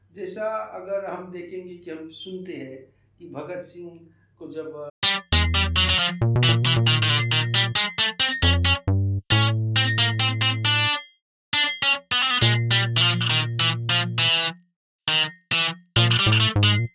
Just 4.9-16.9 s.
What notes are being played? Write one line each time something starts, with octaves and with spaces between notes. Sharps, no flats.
G3
E2 G#3
G3
F#3
F#3
F3
A#2
B2
E3
A#2
B2 E3
A#2
D#3
A2 D#3
A#2 D3
D#3
G3
G#3
A3
C4
F2 C#4
C#4
G2
A2 C#4
C4
A#3
C4
C4
D4
D4
C#4
B3
C4
B3
A#2 G#3
G3
E3
F3
D#3
E3
F3
E3
D#3
E3
A#2 F3
G3
A2
A3
G#2
G#3
A#2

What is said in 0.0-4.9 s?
जैसा अगर हम देखेंगे कि हम सुनते हैं कि भगत सिंह को जब